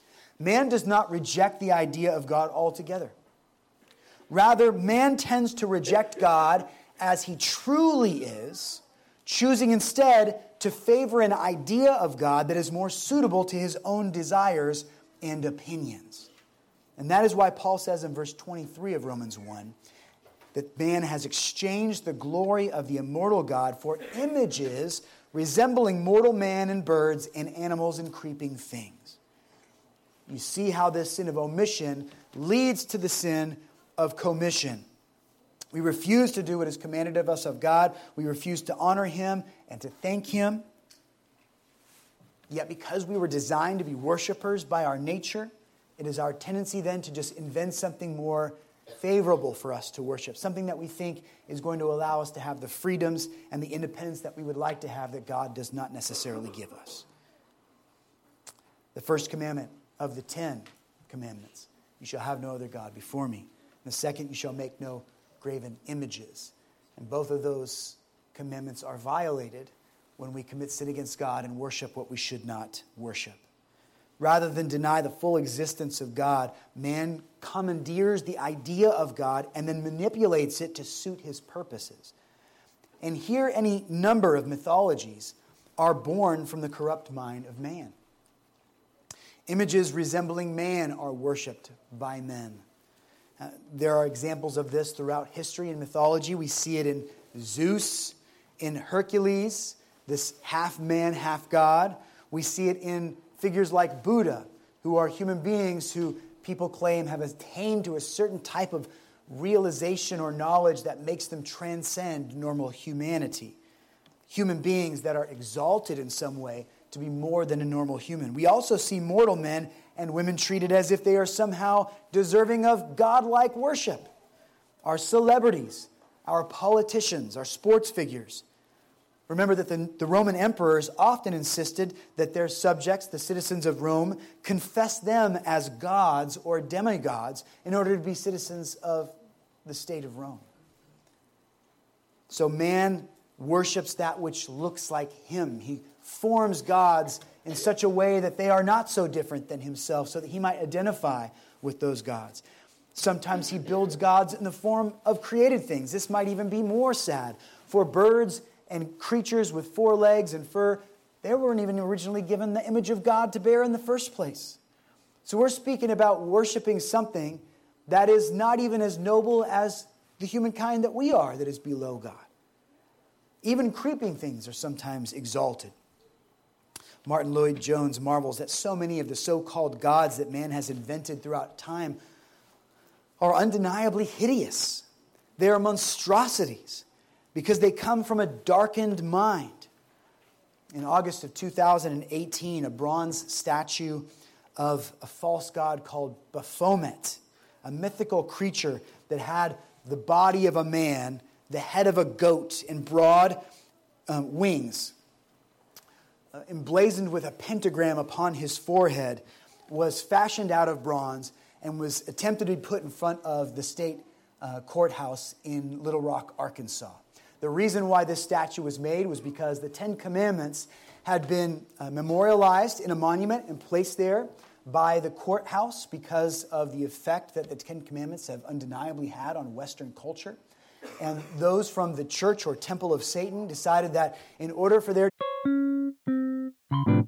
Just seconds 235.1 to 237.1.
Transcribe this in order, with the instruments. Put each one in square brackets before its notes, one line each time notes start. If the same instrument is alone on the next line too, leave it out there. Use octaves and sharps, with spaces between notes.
[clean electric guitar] C5 C#5
C#4
C4
C#3 B5 C6
A2 C3 F3 D4 B4